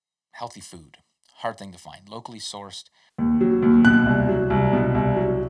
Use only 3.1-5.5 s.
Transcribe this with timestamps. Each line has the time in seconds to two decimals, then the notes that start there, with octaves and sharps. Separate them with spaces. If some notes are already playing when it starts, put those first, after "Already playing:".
3.18 D#2
3.41 F#3
3.62 D#2
3.85 B2 F#6
4.06 C2
4.29 F#3
4.50 C2
4.73 B2
4.95 C2
5.16 F#3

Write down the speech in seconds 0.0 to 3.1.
healthy food, hard thing to find, locally sourced,